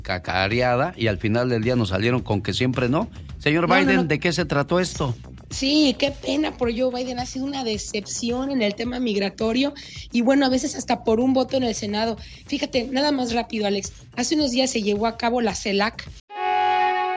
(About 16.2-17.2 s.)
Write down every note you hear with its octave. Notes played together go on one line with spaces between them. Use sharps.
F#4 G#4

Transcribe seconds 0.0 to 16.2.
cacareada, y al final del día nos salieron con que siempre no. Señor No, no, Biden, no. ¿de qué se trató esto? Sí, qué pena por Joe Biden. Ha sido una decepción en el tema migratorio y bueno, a veces hasta por un voto en el Senado. Fíjate, nada más rápido, Alex. Hace unos días se llevó a cabo la CELAC,